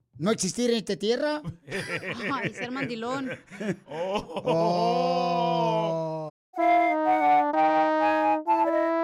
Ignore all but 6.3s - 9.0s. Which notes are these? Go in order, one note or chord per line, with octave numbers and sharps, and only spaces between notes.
F#5
E4 F5
D#4
F#5
D4
D#4 G5
G#5
E4 A5
D5
D#5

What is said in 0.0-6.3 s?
¿No existir en esta tierra? Ay, ser mandilón. Oh.